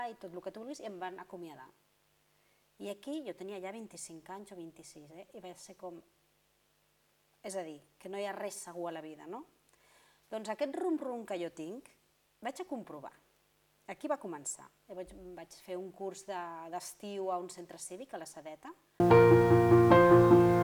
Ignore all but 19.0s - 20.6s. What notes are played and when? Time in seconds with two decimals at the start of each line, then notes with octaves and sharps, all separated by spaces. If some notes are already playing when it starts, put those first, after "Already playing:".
Already playing: A#2 F3
19.10 A#2 A#4
19.31 A#2
19.50 A#2
19.71 A#2
19.90 F3 C5
20.11 A#2
20.31 F3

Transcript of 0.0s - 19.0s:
i tot el que tu vulguis, i em van acomiadar. I aquí jo tenia ja 25 anys o 26, eh? i va ser com... És a dir, que no hi ha res segur a la vida, no? Doncs aquest rum-rum que jo tinc, vaig a comprovar. Aquí va començar. Vaig, vaig fer un curs d'estiu de, a un centre cívic, a la Sedeta,